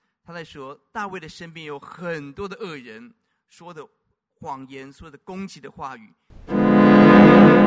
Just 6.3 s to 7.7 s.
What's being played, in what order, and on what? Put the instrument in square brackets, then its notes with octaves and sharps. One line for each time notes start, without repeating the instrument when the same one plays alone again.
[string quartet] D3 F3 G#3 B3